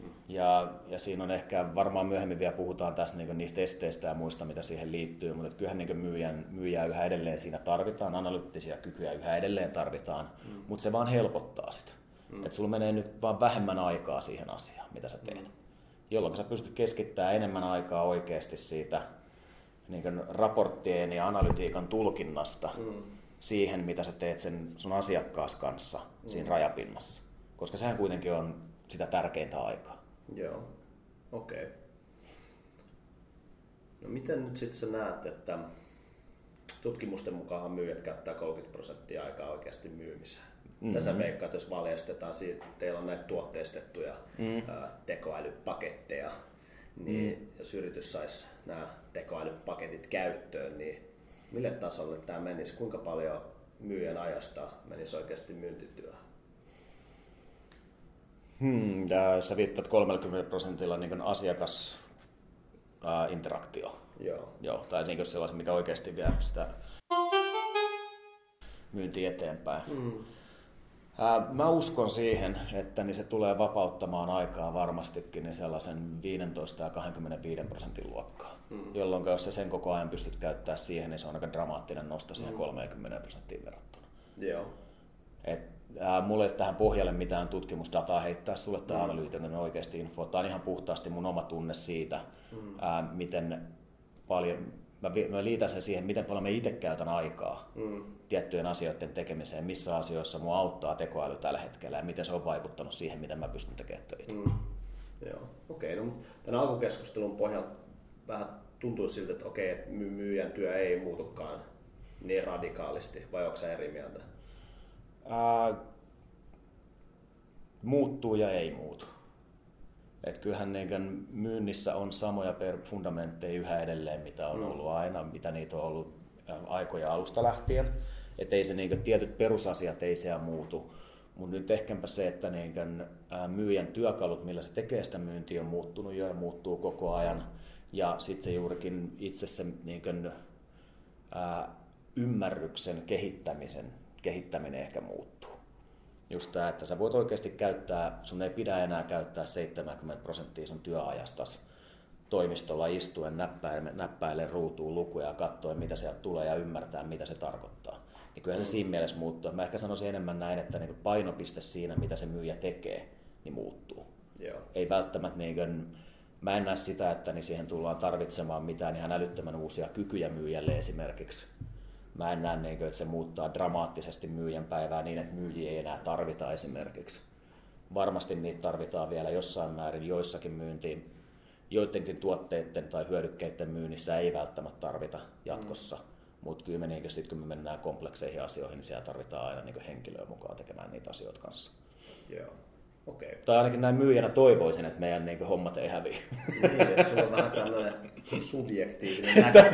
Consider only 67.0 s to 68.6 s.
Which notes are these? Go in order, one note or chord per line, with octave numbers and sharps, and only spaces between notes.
F4
G4
A4
G#4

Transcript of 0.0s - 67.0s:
Ja, ja siinä on ehkä, varmaan myöhemmin vielä puhutaan tässä niin niistä esteistä ja muista, mitä siihen liittyy, mutta kyllähän niin myyjän, myyjää yhä edelleen siinä tarvitaan, analyyttisiä kykyjä yhä edelleen tarvitaan, mm. mutta se vaan helpottaa sitä. Mm. Että sulla menee nyt vaan vähemmän aikaa siihen asiaan, mitä sä teet. Mm. Jolloin sä pystyt keskittämään enemmän aikaa oikeasti siitä niin raporttien ja analytiikan tulkinnasta mm. siihen, mitä sä teet sen sun asiakkaas kanssa mm. siinä rajapinnassa. Koska sehän kuitenkin on sitä tärkeintä aikaa. Joo, okei. Okay. No miten nyt sitten sä näet, että tutkimusten mukaan myyjät käyttää 30 prosenttia aikaa oikeasti myymiseen. Mm-hmm. Tässä veikkaat, jos valjastetaan siitä, että teillä on näitä tuotteistettuja mm-hmm. tekoälypaketteja, niin mm-hmm. jos yritys saisi nämä tekoälypaketit käyttöön, niin mille tasolle tämä menisi? Kuinka paljon myyjän ajasta menisi oikeasti myyntityöhön? Hmm, sä viittat 30 prosentilla niin asiakasinteraktio. Joo. Joo. Tai niin sellaisen, mikä oikeasti vie sitä